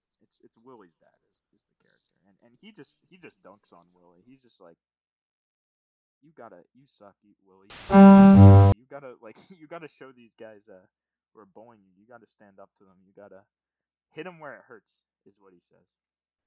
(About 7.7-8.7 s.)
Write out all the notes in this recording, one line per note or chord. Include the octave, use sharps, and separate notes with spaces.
G3
G2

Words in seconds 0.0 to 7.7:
it's it's Willie's dad is, is the character, and and he just he just dunks on Willie. He's just like, you gotta you suck, Willie.